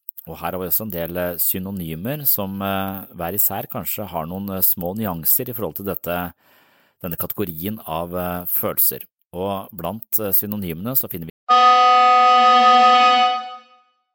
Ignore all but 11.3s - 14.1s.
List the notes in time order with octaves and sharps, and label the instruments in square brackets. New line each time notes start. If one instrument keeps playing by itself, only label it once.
[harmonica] F#5 D#6